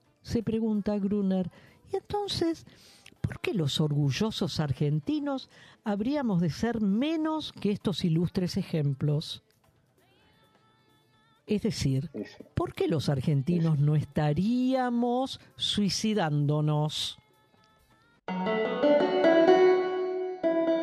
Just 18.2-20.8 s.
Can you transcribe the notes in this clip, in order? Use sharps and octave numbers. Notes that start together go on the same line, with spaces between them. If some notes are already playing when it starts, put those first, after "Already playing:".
F#3
A3
B3
D4
F#4
E4
F#4
E4
E4